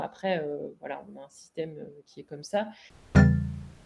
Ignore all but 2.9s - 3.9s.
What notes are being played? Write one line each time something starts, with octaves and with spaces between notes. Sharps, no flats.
E2 C#3 E3 G3 F6 A6